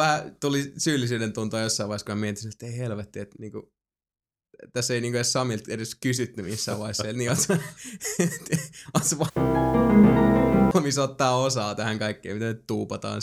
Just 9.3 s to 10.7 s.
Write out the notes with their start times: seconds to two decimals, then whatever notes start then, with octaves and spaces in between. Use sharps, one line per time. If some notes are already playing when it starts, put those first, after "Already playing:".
9.36 C2
9.55 G#5
9.74 A#3
9.89 G#3
10.03 C2
10.16 A#5
10.35 C4
10.52 G3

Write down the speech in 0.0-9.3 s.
vähän tuli syyllisyyden tuntoa jossain vaiheessa, kun mä mietin, että ei helvetti, että niinku, tässä ei niinku edes Samilta edes kysytty missään vaiheessa, että niin, ootko, ootko